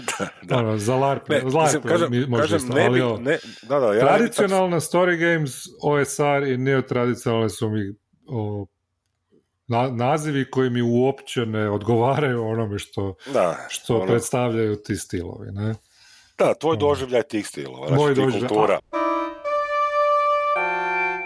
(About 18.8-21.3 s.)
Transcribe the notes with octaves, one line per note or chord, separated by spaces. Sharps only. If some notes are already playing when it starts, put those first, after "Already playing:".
D#4 E4 D5
D5
F3 F#4 F5 G5 A5